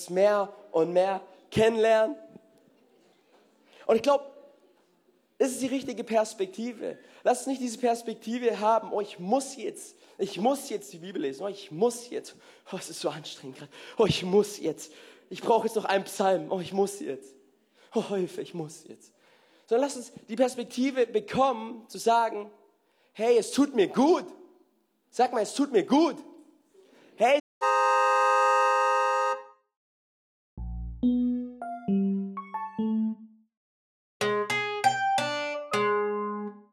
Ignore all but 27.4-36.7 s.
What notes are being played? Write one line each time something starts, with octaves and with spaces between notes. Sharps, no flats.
G#4 C5 A#5
A#1
B3
F5
G3
C#6
A5
A3
G#3
G#4
G5
D4
G#3